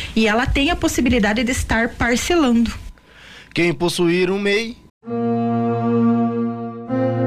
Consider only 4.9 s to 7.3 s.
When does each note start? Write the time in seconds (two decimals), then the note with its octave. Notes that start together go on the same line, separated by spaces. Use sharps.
5.05 A#2 A#3
6.89 A#2 C4